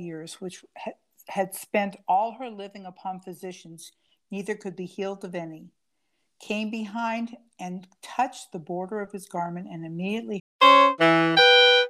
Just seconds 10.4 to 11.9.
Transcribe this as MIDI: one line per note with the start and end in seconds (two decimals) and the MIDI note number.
10.62 10.88 61
10.62 10.88 72
10.62 10.88 73
10.99 11.32 52
11.37 11.81 71
11.37 11.81 79